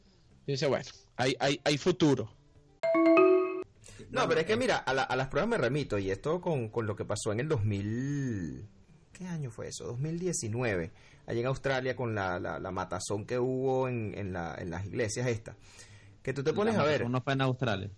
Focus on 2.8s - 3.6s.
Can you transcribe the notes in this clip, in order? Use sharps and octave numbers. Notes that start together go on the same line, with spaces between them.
E5
E4
E5
F#4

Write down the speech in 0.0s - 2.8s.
Y dice, bueno, hay, hay, hay futuro.